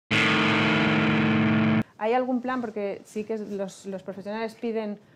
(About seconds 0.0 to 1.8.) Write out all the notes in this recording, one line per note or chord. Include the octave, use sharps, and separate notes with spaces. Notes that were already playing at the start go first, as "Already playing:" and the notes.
A2 D#3